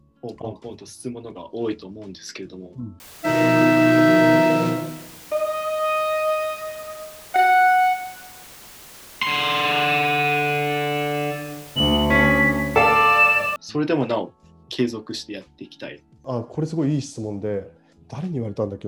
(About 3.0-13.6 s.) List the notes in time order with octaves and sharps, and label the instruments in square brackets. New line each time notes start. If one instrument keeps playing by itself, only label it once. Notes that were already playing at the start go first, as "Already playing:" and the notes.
[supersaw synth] B2 D#3 F3 [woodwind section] D#4 [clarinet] E5
[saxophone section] D#5
F#5
[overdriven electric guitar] D3 C6
[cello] D2 [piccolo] F#7
[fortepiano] C#4 [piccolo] B6
[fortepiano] A4 F5 [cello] D5 [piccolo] E7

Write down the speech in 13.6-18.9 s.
それでもなお継続してやっていきたい。あこれすごいいい質問で誰に言われたんだっけ？